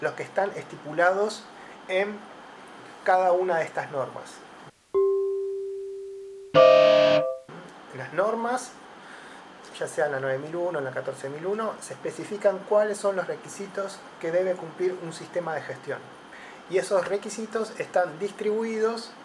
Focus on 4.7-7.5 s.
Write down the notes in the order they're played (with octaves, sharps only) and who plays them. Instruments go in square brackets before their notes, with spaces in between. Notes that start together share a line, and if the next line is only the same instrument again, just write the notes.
[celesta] G4
[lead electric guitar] D3 D#5 [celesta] C5 E5 D6